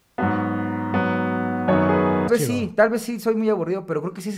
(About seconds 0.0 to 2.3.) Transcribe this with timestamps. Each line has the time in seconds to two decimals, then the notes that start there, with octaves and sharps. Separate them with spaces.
0.18 G#2 F#3 B3 F#4
0.93 G#2 F#3 B3
1.68 F#2 D#3 B3 C#5
1.89 G#4
1.93 B4